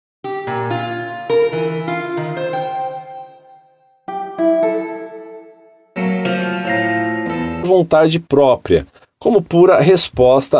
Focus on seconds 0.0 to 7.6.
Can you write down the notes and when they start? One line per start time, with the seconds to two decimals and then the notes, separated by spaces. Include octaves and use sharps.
0.24 G4
0.47 A#2
0.70 F4
1.30 A#4
1.52 E3
1.88 F4
2.17 D#3
2.37 C5
2.53 G5
4.08 G4
4.38 E4
4.63 A4
5.96 F#3 A3 A#3
6.25 F3
6.65 A2 F5 A#5
7.26 E2 A4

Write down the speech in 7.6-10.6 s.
vontade própria, como pura resposta